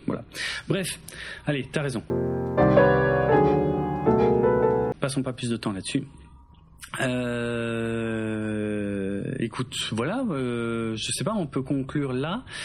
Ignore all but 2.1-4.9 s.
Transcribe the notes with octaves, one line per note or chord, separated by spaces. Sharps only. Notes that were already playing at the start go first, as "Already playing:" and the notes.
Already playing: F2 C3 F3 A#3
C2 C3 D#3 C5 D5
B4 C#5
A4
D#2 D3 F#3 G#4
C#2 B2 F#3 A3 A4
G#4 A#4
A4 B4
A4 B4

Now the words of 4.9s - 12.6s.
Passons pas plus de temps là-dessus. Euh, écoute, voilà, euh, je sais pas, on peut conclure là